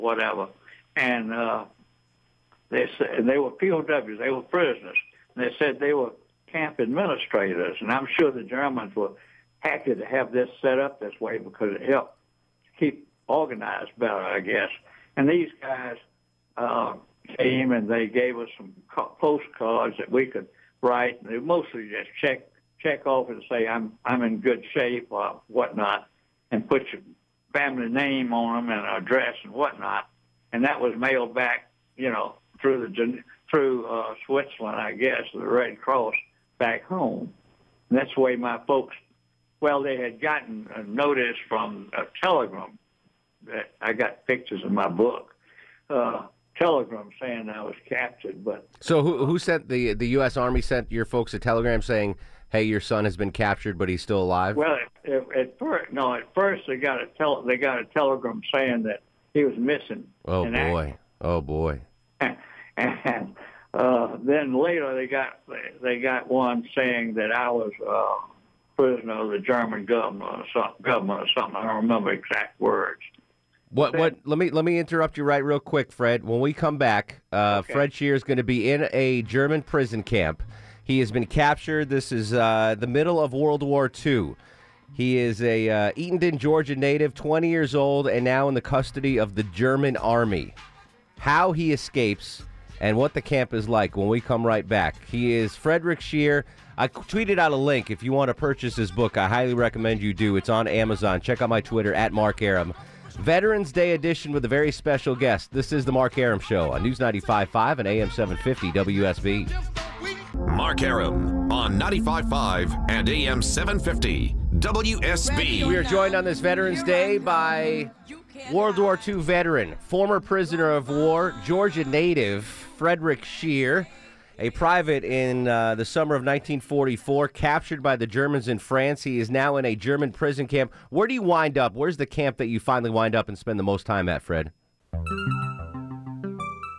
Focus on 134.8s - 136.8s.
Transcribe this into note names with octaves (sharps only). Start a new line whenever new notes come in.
E2
G3 E6
F6
C3 E6
C3 E6
E2
C3
C3
C3
G3
E2 D6
E6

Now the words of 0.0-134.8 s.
whatever, and uh, they said and they were POWs, they were prisoners. And they said they were camp administrators, and I'm sure the Germans were happy to have this set up this way because it helped keep organized better, I guess. And these guys uh, came and they gave us some postcards that we could write. And they mostly just check check off and say I'm I'm in good shape or whatnot, and put your family name on them and address and whatnot. And that was mailed back, you know, through the through uh, Switzerland, I guess, the Red Cross back home. And that's the way my folks. Well, they had gotten a notice from a telegram I got pictures in my book. Uh, telegram saying I was captured, but So who who sent the the U.S. Army sent your folks a telegram saying, "Hey, your son has been captured, but he's still alive." well, at, at, at first, no, at first they got a tel- they got a telegram saying that he was missing. oh boy. Oh boy. and uh, then later they got they got one saying that I was uh, prisoner of the German government or something, government or something. I don't remember exact words. What what? Let me let me interrupt you right real quick, Fred. When we come back, uh, Okay. Fred Shear is going to be in a German prison camp. He has been captured. This is uh, the middle of World War II. He is a uh, Eatonton, Georgia native, 20 years old, and now in the custody of the German army. How he escapes and what the camp is like when we come right back. He is Frederick Shear. I tweeted out a link. If you want to purchase his book, I highly recommend you do. It's on Amazon. Check out my Twitter at Mark Arum. Veterans Day edition with a very special guest. This is the Mark Arum Show on News 95.5 and AM 750 WSB. Mark Arum on 95.5 and AM 750 WSB. We are joined on this Veterans Day by World War II veteran, former prisoner of war, Georgia native Frederick Shear, a private in uh, the summer of 1944, captured by the Germans in France. He is now in a German prison camp. Where do you wind up? Where's the camp that you finally wind up and spend the most time at, Fred?